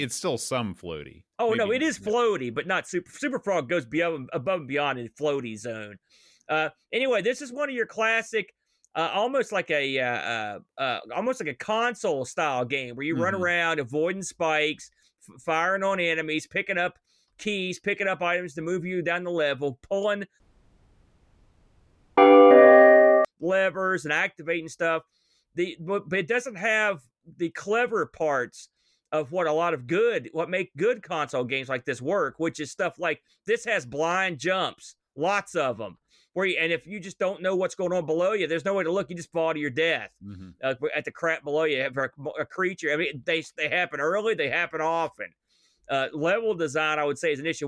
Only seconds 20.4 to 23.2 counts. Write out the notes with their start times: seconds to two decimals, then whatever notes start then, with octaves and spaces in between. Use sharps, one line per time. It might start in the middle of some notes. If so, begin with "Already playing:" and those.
22.17 D4 G4 B4 F5 G5
22.51 C4 G4 C#5 D#5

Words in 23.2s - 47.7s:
levers and activating stuff. The but, but it doesn't have the clever parts of what a lot of good, what make good console games like this work, which is stuff like this has blind jumps, lots of them. Where you, and if you just don't know what's going on below you, there's no way to look. You just fall to your death Mhm. uh, at the crap below you. Have a, a creature. I mean, they they happen early. They happen often. Uh, level design, I would say, is an issue.